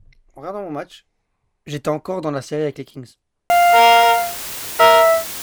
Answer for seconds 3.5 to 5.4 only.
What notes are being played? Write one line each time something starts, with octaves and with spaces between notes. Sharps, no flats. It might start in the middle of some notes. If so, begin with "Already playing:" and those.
Already playing: F5
A#4
A#4 E5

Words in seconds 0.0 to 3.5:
en regardant mon match, j'étais encore dans la série avec les Kings.